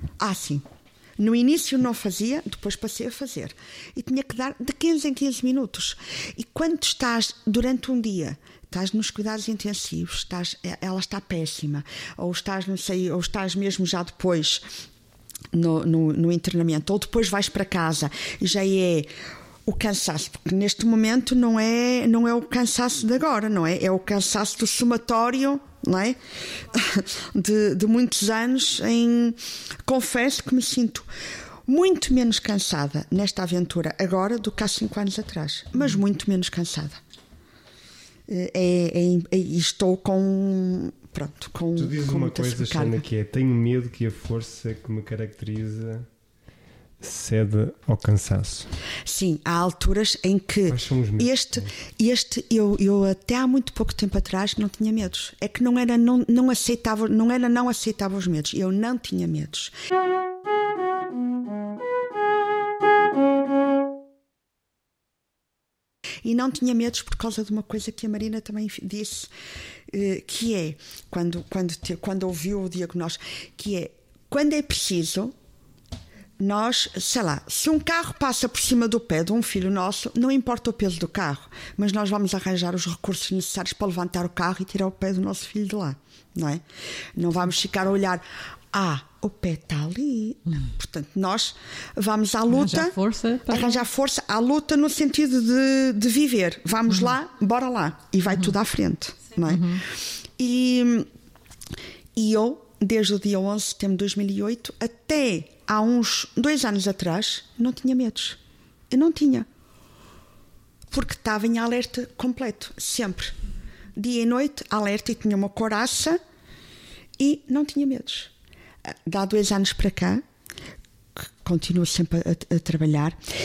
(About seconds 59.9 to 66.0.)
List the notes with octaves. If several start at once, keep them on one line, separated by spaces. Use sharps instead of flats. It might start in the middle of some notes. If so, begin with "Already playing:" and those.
Already playing: F#4
G#4
F#4
B3
G#3
B4
G#4
G#4
C#4
C#4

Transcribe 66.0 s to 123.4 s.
E não tinha medos por causa de uma coisa que a Marina também disse, eh, que é quando quando quando ouviu o diagnóstico, que é quando é preciso nós, sei lá, se um carro passa por cima do pé de um filho nosso, não importa o peso do carro, mas nós vamos arranjar os recursos necessários para levantar o carro e tirar o pé do nosso filho de lá, não é? Não vamos ficar a olhar, ah, o pé está ali. Portanto, nós vamos à luta. Arranjar força para- Arranjar força à luta no sentido de, de viver. Vamos lá, bora lá. E vai tudo à frente. Não é? E, e eu, desde o dia 11 de setembro de 2008 até há uns dois anos atrás, não tinha medos. Eu não tinha. Porque estava em alerta completo, sempre. Dia e noite, alerta e tinha uma coraça e não tinha medos. Dá dois anos para cá, que continuo sempre a, a trabalhar,